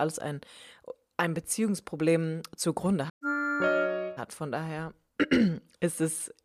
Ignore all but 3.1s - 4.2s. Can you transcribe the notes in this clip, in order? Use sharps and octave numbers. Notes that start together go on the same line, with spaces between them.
D4 F6
F#3 C#5 D#5